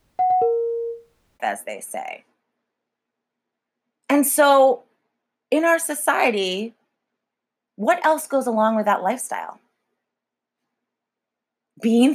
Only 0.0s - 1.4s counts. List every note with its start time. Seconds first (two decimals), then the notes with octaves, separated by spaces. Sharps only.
0.19 F#5
0.30 F#5
0.42 A#4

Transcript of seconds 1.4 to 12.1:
as they say. And so in our society, what else goes along with that lifestyle? Being